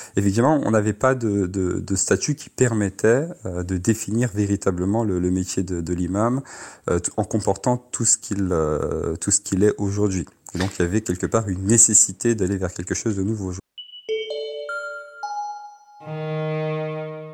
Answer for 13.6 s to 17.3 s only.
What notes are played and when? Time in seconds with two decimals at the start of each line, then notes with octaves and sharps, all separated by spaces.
13.78 F#7
14.09 A4
14.30 D5
14.69 F6
15.23 G#5
16.04 D#3